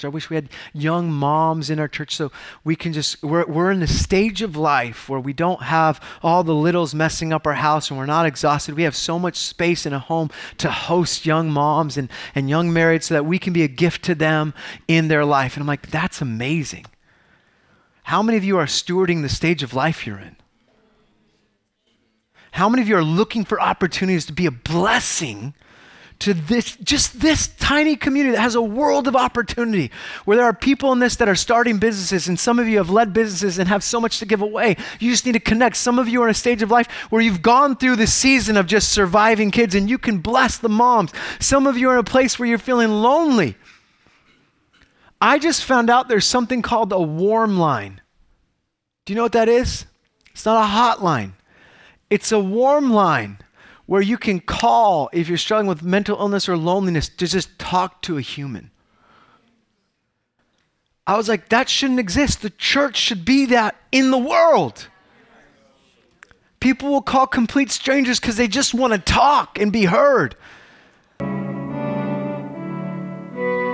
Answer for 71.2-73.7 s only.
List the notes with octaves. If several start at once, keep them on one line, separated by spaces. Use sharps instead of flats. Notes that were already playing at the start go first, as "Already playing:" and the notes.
Already playing: D2 C#3 G3 C#4 E4
D2 C#3 G3 B3 D4
D3 F#3 A3 E4
F#3 B3 F#4 B4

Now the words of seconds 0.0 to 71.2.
I wish we had young moms in our church so we can just, we're, we're in the stage of life where we don't have all the littles messing up our house and we're not exhausted. We have so much space in a home to host young moms and, and young married so that we can be a gift to them in their life. And I'm like, that's amazing. How many of you are stewarding the stage of life you're in? How many of you are looking for opportunities to be a blessing to this just this tiny community that has a world of opportunity where there are people in this that are starting businesses and some of you have led businesses and have so much to give away. You just need to connect. Some of you are in a stage of life where you've gone through the season of just surviving kids and you can bless the moms. Some of you are in a place where you're feeling lonely. I just found out there's something called a warm line. Do you know what that is? It's not a hotline it's a warm line where you can call if you're struggling with mental illness or loneliness to just talk to a human. I was like, that shouldn't exist. The church should be that in the world. People will call complete strangers because they just want to talk and be heard.